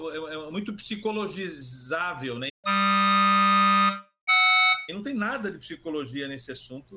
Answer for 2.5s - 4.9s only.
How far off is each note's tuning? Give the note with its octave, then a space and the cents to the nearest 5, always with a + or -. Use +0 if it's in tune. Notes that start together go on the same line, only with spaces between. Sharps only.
G3 +0 D#6 -5
F#5 +5 E6 -30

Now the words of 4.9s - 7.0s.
E não tem nada de psicologia nesse assunto.